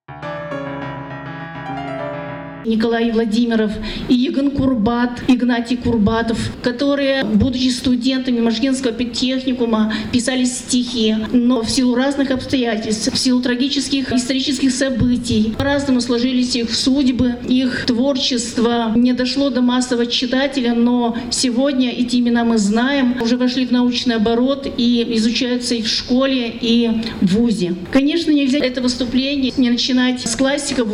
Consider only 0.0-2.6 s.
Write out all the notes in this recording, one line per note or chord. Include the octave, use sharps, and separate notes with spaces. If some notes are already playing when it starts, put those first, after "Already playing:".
D2
E3 D4 D5
E3
C#3 C#5
C#2
C#2
C#2
C#2
E3
E3
C#2
C#3 G5
F5
C#3 E5
C#2 D4 D5
E3
C#2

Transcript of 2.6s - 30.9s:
Николай Владимиров, и Еган Курбат, Игнатий Курбатов, которые, будучи студентами Можгинского педтехникума, писали стихи, но в силу разных обстоятельств, в силу трагических исторических событий, по-разному сложились их судьбы, их творчество не дошло до массового читателя, но сегодня эти имена мы знаем, уже вошли в научный оборот и изучаются и в школе, и в ВУЗе. Конечно, нельзя это выступление не начинать с классиков